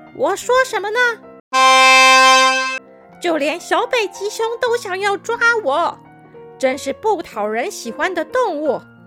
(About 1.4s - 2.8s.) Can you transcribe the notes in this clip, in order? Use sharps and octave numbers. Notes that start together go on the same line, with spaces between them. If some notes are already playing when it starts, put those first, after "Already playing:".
C4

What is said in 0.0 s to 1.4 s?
我说什么呢？